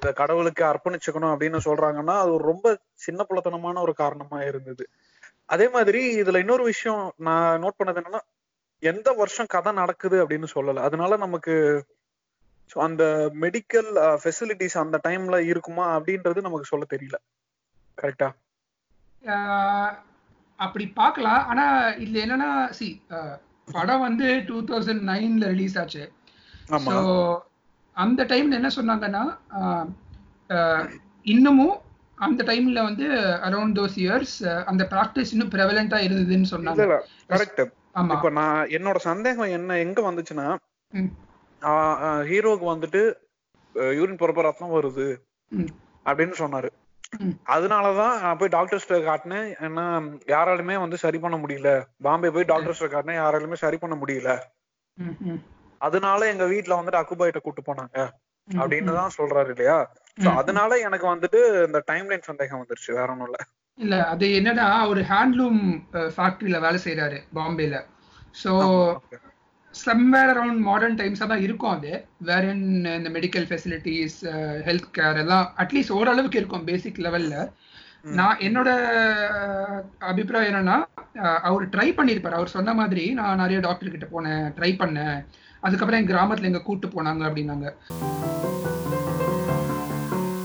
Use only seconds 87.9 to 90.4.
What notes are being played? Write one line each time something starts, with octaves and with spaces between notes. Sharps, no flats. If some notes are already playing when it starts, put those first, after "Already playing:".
Already playing: E2
D3 G4 G5
E2 E4 E5
F#3 C5
E2 B4
D3
C5
E2
C5
F#3
D2 C5
D3
D2
F#3